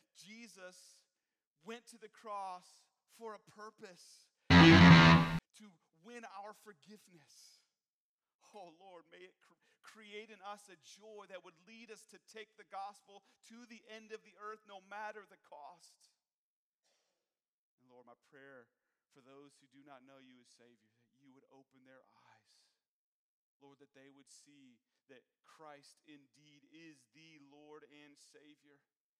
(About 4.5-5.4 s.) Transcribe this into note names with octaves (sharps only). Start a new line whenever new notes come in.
F2
E3
F#2
F2
E2